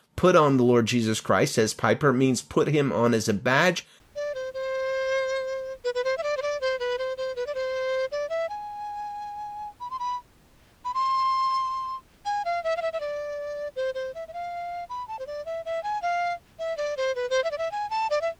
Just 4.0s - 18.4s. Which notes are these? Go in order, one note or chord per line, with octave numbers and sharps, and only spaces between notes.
D5
C5
C5
B4
B4
C5
E5
D5
C5
D5
C5
B4
C5
C5
B4
D5
C5
D5
E5
G#5
B5
C6
B5
B5
C6
G#5
F5
E5
F5
E5
E5
D5
C5
C5
E5
E5
F5
B5
A5
C5
D5
E5
E5
G#5
F5
E5
D5
C5
B4
C5
E5
D5
E5
G#5
A5
D5
E5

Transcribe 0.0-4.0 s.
Put on the Lord Jesus Christ, says Piper, means put him on as a badge